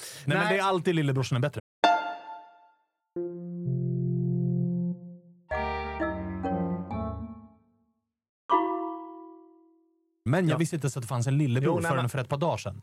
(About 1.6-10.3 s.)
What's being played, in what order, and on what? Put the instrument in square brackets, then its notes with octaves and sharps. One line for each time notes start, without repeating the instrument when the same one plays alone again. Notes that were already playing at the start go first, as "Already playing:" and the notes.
[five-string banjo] F5 A5
[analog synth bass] F3
[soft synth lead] C3
[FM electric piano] D2 B6 [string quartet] A3 G4 A#4 [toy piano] D#5 F#5 D6
[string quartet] F#2 [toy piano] E4 D#5 E6
[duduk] F3 [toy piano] C#4 A#4 C#5
[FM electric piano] D#2 G#2 A#3 [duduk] A3 [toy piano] G#5
[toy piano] E4 F#4 F5 B5 C#6 D6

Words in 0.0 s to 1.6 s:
Nej, men det är alltid lillebror som är bättre.